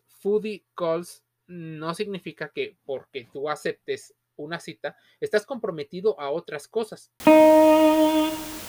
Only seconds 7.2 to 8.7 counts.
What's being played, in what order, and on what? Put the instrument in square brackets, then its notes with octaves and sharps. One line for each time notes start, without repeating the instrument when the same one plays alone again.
[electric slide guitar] D#4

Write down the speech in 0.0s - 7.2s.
foodie calls no significa que porque tú aceptes una cita, estás comprometido a otras cosas.